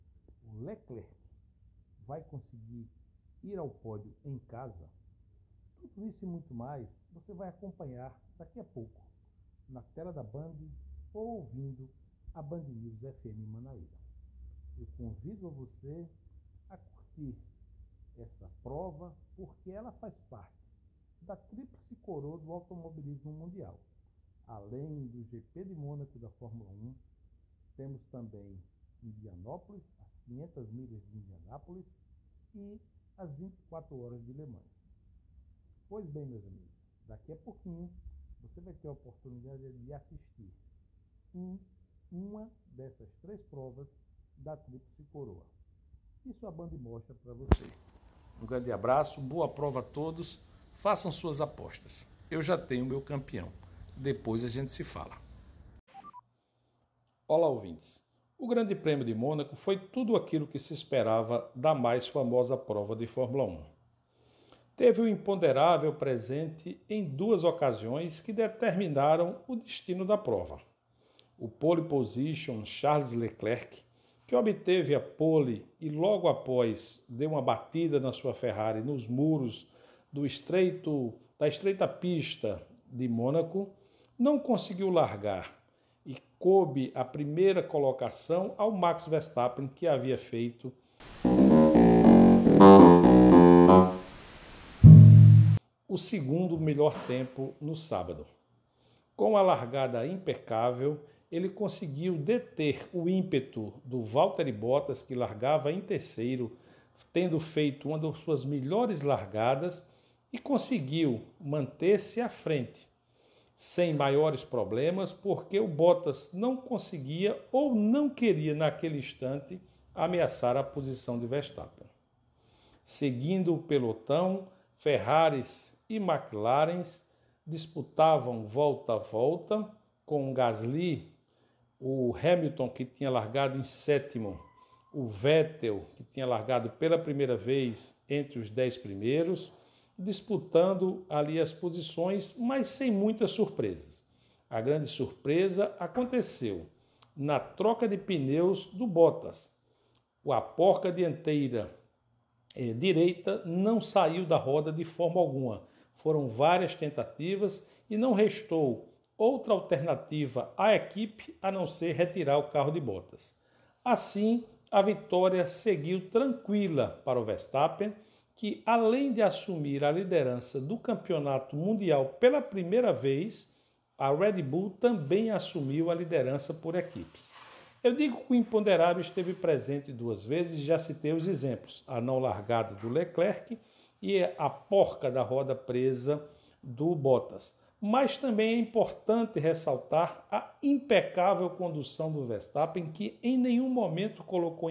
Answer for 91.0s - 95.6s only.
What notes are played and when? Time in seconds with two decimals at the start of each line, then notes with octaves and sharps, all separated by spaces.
91.24 B1
91.37 C2
91.49 D#2
91.74 A#1
92.04 F#1
92.45 E1
92.60 G2
92.79 F2
93.03 B1
93.31 F2
93.68 F#2
94.84 A2 D#3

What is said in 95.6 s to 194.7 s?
o segundo melhor tempo no sábado. Com a largada impecável, ele conseguiu deter o ímpeto do Valtteri Bottas, que largava em terceiro, tendo feito uma das suas melhores largadas, e conseguiu manter-se à frente sem maiores problemas, porque o Bottas não conseguia ou não queria naquele instante ameaçar a posição de Verstappen. Seguindo o pelotão, Ferraris e McLarens disputavam volta a volta, com Gasly, o Hamilton que tinha largado em sétimo, o Vettel que tinha largado pela primeira vez entre os dez primeiros, disputando ali as posições, mas sem muitas surpresas. A grande surpresa aconteceu na troca de pneus do Bottas. A porca dianteira eh, direita não saiu da roda de forma alguma. Foram várias tentativas e não restou outra alternativa à equipe a não ser retirar o carro de Bottas. Assim, a vitória seguiu tranquila para o Verstappen que, além de assumir a liderança do campeonato mundial pela primeira vez, a Red Bull também assumiu a liderança por equipes. Eu digo que o imponderável esteve presente duas vezes, já citei os exemplos: a não largada do Leclerc e a porca da roda presa do Bottas. Mas também é importante ressaltar a impecável condução do Verstappen, que em nenhum momento colocou